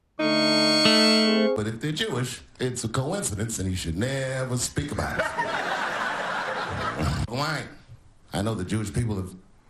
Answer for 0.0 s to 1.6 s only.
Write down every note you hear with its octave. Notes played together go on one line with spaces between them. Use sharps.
D3 A3 D#4 F5 C#6
A3
C4 G#4 C5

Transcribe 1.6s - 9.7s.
But if they're Jewish, it's a coincidence, and you should never speak about it. Why? I know the Jewish people have